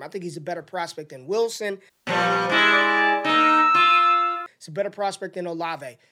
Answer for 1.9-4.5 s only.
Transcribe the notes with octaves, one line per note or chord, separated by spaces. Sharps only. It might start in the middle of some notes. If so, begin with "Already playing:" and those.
A#2 F3 G3
G#3 D4 E4
D5
A#3 D#4 E6
F4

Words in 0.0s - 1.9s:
I think he's a better prospect than Wilson.